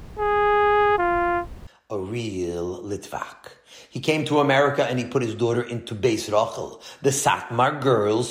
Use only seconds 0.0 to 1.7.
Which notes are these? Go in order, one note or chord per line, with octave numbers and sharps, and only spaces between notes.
G#4
F4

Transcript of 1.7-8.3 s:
a real Litvak. He came to America and he put his daughter into Beis Rochel, the Satmar girls'